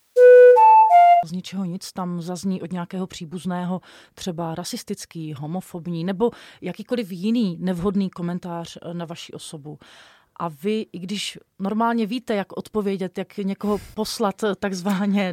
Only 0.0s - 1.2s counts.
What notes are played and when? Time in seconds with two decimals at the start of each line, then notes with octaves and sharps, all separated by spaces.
0.17 B4
0.56 A5
0.90 F5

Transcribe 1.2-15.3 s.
z ničeho nic tam zazní od nějakého příbuzného třeba rasistický, homofobní nebo jakýkoliv jiný nevhodný komentář eh, na vaši osobu. A vy, i když normálně víte, jak odpovědět, jak někoho poslat eh, takzvaně